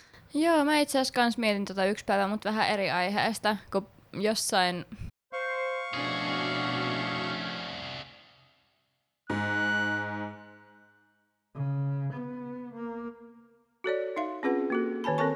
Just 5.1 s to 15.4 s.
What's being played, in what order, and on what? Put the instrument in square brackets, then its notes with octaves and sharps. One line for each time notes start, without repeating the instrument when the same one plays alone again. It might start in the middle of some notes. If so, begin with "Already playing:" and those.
[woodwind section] C5 [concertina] F5 C#6
[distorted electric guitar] C2 G#4 [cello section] B2 D4 F#4 [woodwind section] F3 A3 C#4
[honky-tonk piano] G#2 [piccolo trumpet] F#6
[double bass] C#3
B3
A#3
[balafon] F#4 A4 C#5 D5
D#4 E5 F5 C6
C4 C#4 F4 G#4 B4 F#5
A#3 F#4 A4
D#3 C#5 G#5 A5 B5
C4 A4 A#4 C#5 A5 C#6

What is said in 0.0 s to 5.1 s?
Joo, mä itse asiassa kans mietin tota yksi päivä, mutta vähän eri aiheesta, kun jossain,